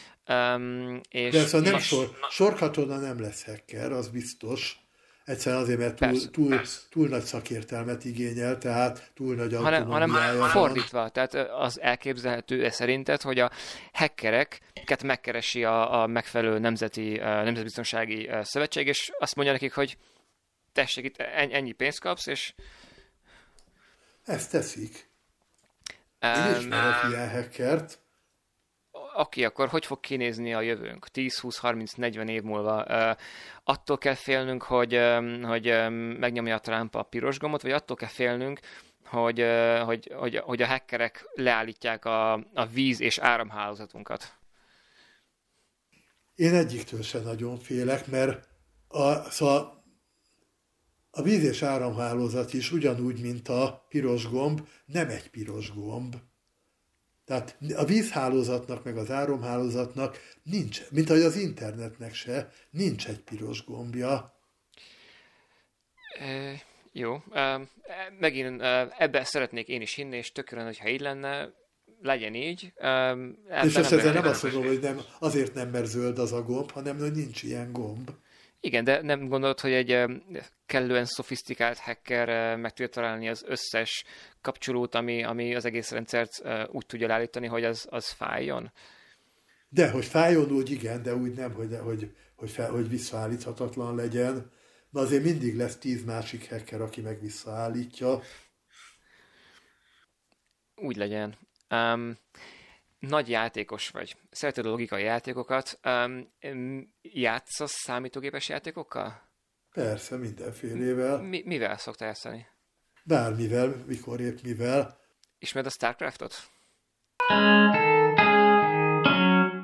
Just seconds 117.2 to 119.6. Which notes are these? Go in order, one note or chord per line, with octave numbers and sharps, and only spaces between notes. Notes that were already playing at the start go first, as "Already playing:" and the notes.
Already playing: B4
G#3 C#4
D#3 A4
G#3 C#4 G#4
D#3
F#3 C#4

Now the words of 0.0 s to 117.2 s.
Um, és De szóval nem sor, sorkatona nem lesz hacker, az biztos. Egyszerűen azért, mert túl, persze, túl, persze. túl nagy szakértelmet igényel, tehát túl nagy hanem, hanem van. fordítva, tehát az elképzelhető -e szerinted, hogy a hackereket megkeresi a, a megfelelő nemzeti nemzetbiztonsági szövetség, és azt mondja nekik, hogy tessék, itt ennyi pénzt kapsz, és... Ezt teszik. Én ismerek um, ilyen hackert, aki akkor hogy fog kinézni a jövőnk 10, 20, 30, 40 év múlva? attól kell félnünk, hogy, hogy megnyomja a Trump a piros gombot, vagy attól kell félnünk, hogy, hogy, hogy, hogy a hackerek leállítják a, a víz és áramhálózatunkat? Én egyiktől sem nagyon félek, mert a, szóval a víz és áramhálózat is ugyanúgy, mint a piros gomb, nem egy piros gomb. Tehát a vízhálózatnak, meg az áramhálózatnak nincs, mint ahogy az internetnek se, nincs egy piros gombja. E, jó. E, megint e, ebben szeretnék én is hinni, és tökörön, hogyha így lenne, legyen így. E, és ezt ezzel nem azt mondom, hogy nem, azért nem, mert zöld az a gomb, hanem hogy nincs ilyen gomb. Igen, de nem gondolod, hogy egy kellően szofisztikált hacker meg tudja találni az összes kapcsolót, ami, ami az egész rendszert úgy tudja állítani, hogy az, az fájjon? De, hogy fájjon úgy igen, de úgy nem, hogy, hogy, hogy, fel, hogy visszaállíthatatlan legyen. De azért mindig lesz tíz másik hacker, aki meg visszaállítja. Úgy legyen. Um, nagy játékos vagy. Szereted a logikai játékokat. Um, játszasz számítógépes játékokkal? Persze, mindenfélével. Mi, mivel szoktál játszani? Bármivel, mikor épp mivel. Ismered a Starcraftot?